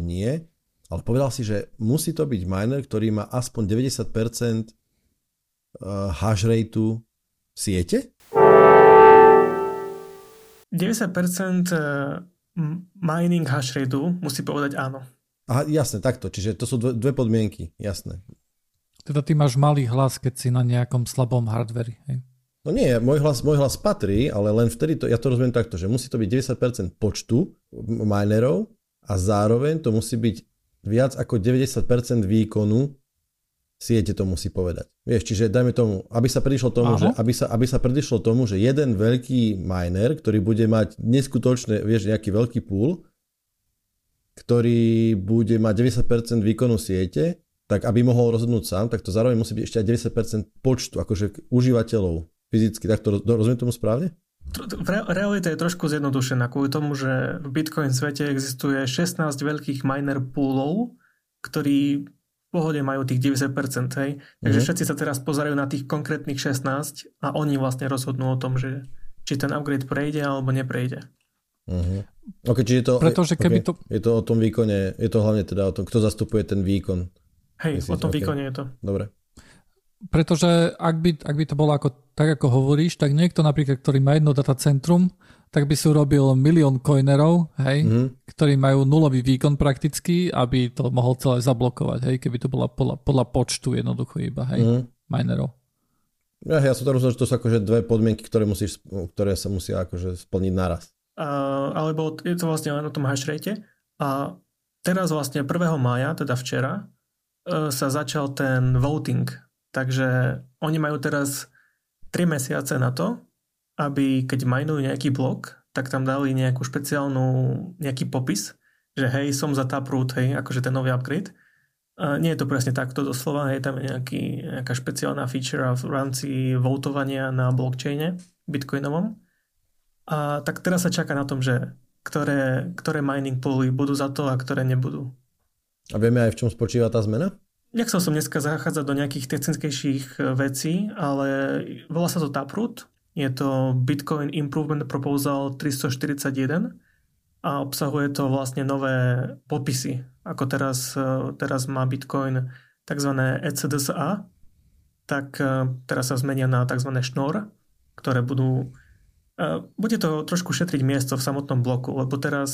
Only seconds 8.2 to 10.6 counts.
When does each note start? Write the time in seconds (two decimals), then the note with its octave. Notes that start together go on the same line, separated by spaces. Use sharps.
8.35 F#2 C#3 E3 G#3 G4 A4
8.95 E2 B2 F#3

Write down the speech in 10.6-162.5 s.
90% eh, mining hash rateu musí povedať áno. Aha, jasne, takto. Čiže to sú dve, dve podmienky, jasné. Teda ty máš malý hlas, keď si na nejakom slabom hardveri. Hej? No nie, môj hlas, môj hlas patrí, ale len vtedy, to, ja to rozumiem takto, že musí to byť 90% počtu minerov a zároveň to musí byť viac ako 90% výkonu siete to musí povedať. Vieš, čiže dajme tomu, aby sa predišlo tomu, že, aby sa, aby sa predišlo tomu, že jeden veľký miner, ktorý bude mať neskutočné, vieš, nejaký veľký pool, ktorý bude mať 90% výkonu siete, tak aby mohol rozhodnúť sám, tak to zároveň musí byť ešte aj 90% počtu akože užívateľov fyzicky. Tak to rozumiem tomu správne? Realita je trošku zjednodušená kvôli tomu, že v Bitcoin svete existuje 16 veľkých miner poolov, ktorí pohode majú tých 90%, hej. Takže mm-hmm. všetci sa teraz pozerajú na tých konkrétnych 16 a oni vlastne rozhodnú o tom, že či ten upgrade prejde alebo neprejde. Uh-huh. Okay, čiže je to, Pretože keby okay, to... je to o tom výkone, je to hlavne teda o tom, kto zastupuje ten výkon. Hej, Myslíte? o tom okay. výkone je to. Dobre. Pretože ak by, ak by to bolo ako, tak, ako hovoríš, tak niekto napríklad, ktorý má jedno datacentrum, tak by si urobil milión coinerov, hej, mm-hmm. ktorí majú nulový výkon prakticky, aby to mohol celé zablokovať, hej, keby to bola podľa, podľa počtu jednoducho iba, hej, mm-hmm. minerov. Ja, ja som to rozumel, že to sú akože dve podmienky, ktoré, musíš, ktoré sa musia akože splniť naraz. Uh, alebo je to vlastne len o tom hash rate. A teraz vlastne 1. mája, teda včera, uh, sa začal ten voting. Takže oni majú teraz 3 mesiace na to, aby keď majnujú nejaký blok, tak tam dali nejakú špeciálnu, nejaký popis, že hej, som za Taproot, hej, akože ten nový upgrade. A nie je to presne takto doslova, je tam nejaký, nejaká špeciálna feature v rámci votovania na blockchaine bitcoinovom. A tak teraz sa čaká na tom, že ktoré, ktoré mining pooly budú za to a ktoré nebudú. A vieme aj v čom spočíva tá zmena? Nechcel som dneska zachádzať do nejakých technickejších vecí, ale volá sa to Taproot je to Bitcoin Improvement Proposal 341 a obsahuje to vlastne nové popisy, ako teraz, e, teraz má Bitcoin tzv. ECDSA, tak e, teraz sa zmenia na tzv. šnor, ktoré budú e, bude to trošku šetriť miesto v samotnom bloku, lebo teraz,